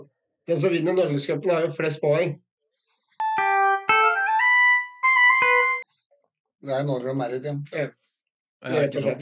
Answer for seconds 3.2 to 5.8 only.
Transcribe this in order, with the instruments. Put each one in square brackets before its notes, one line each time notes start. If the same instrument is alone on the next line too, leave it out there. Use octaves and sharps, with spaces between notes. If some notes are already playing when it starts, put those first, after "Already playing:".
Already playing: [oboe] A5
[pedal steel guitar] G4
[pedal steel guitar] A4 [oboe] G5
[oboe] F5
G5
A5
B5
C6
B5
C6
[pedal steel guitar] B4